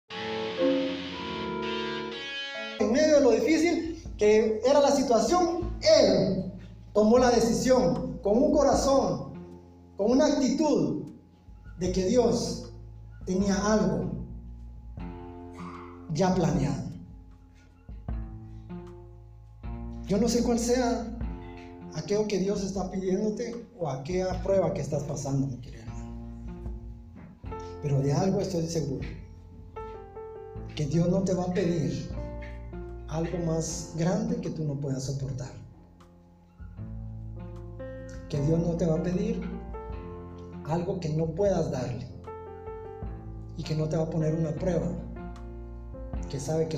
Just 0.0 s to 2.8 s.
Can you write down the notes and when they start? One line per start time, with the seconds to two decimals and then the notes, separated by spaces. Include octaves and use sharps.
0.11 F2 A2 F#3 A4 G#5
0.58 C#4 D#4 F4 C5
1.10 D2 E4 A#4
1.64 D3
2.13 C#4
2.55 A3 E5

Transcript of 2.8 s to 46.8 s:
en medio de lo difícil que era la situación, Él tomó la decisión con un corazón, con una actitud de que Dios tenía algo ya planeado. Yo no sé cuál sea aquello que Dios está pidiéndote o aquella prueba que estás pasando, mi querido Pero de algo estoy seguro. Que Dios no te va a pedir algo más grande que tú no puedas soportar. Que Dios no te va a pedir algo que no puedas darle. Y que no te va a poner una prueba que sabe que